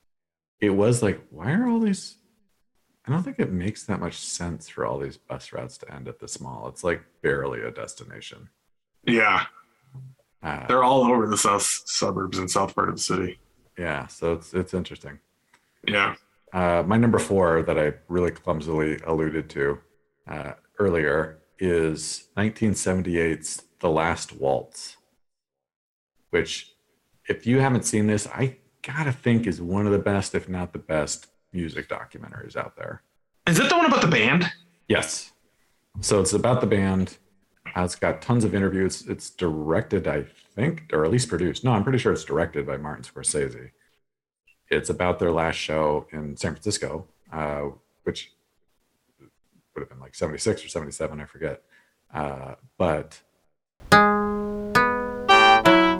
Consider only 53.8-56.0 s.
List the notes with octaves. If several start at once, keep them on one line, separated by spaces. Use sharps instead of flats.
G#3
B3
A2 G4 G5
F#3 E4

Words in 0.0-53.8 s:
it was like, why are all these? I don't think it makes that much sense for all these bus routes to end at this mall. It's like barely a destination. yeah Uh, they're all over the south suburbs and south part of the city Yeah, so it's it's interesting. yeah Uh, my number four that I really clumsily alluded to uh, earlier is 1978's The Last Waltz, which, if you haven't seen this, I gotta think is one of the best, if not the best, music documentaries out there. is it the one about the band Yes. So it's about the band. It's got tons of interviews. It's directed, I think, or at least produced. No, I'm pretty sure it's directed by Martin Scorsese. It's about their last show in San Francisco, uh, which would have been like 76 or 77, I forget. Uh, but